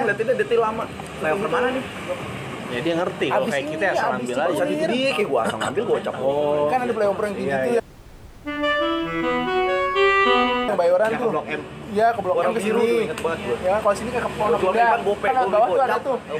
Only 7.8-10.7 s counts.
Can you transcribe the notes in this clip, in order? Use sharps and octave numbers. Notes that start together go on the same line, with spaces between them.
D4
D5
E4
E3
B3
F#4
C#5
G4
B3
B3